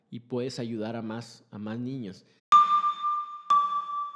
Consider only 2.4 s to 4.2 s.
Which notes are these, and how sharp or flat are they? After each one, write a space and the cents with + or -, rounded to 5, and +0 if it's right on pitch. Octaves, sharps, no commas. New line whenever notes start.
D6 +25
D6 -20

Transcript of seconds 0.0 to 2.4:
y puedes ayudar a más, a más niños.